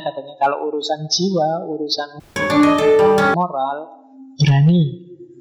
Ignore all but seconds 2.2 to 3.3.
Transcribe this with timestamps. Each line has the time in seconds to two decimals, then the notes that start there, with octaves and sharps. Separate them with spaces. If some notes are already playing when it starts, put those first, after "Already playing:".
2.36 C#5
2.50 D4
2.63 D#5
2.78 A4
2.99 G3
3.18 C#4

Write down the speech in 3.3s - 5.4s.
moral Berani.